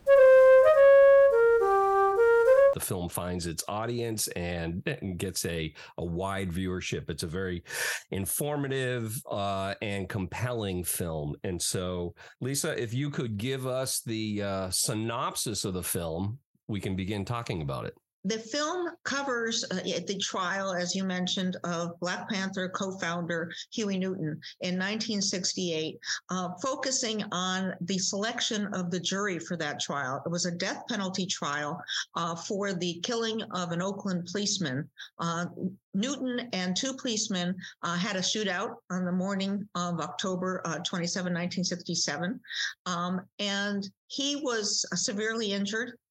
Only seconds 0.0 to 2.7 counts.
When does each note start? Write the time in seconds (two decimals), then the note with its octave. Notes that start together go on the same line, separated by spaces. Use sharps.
0.07 C#5
0.17 C5
0.64 D#5
0.75 C#5
1.31 A#4
1.60 G4
2.17 A#4
2.46 C5
2.55 C#5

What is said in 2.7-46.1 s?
the film finds its audience and gets a a wide viewership. It's a very informative uh, and compelling film. And so, Lisa, if you could give us the uh, synopsis of the film, we can begin talking about it. The film covers uh, the trial, as you mentioned, of Black Panther co founder Huey Newton in 1968, uh, focusing on the selection of the jury for that trial. It was a death penalty trial uh, for the killing of an Oakland policeman. Uh, Newton and two policemen uh, had a shootout on the morning of October uh, 27, 1967. Um, and he was severely injured.